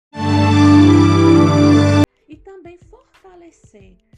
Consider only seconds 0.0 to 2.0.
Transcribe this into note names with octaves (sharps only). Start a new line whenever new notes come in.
G2 D3 A3 D4 A5
D6
G2 E3 G3 E4 D6
G2 D3 A3 D4
A5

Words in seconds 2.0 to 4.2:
e também fortalecer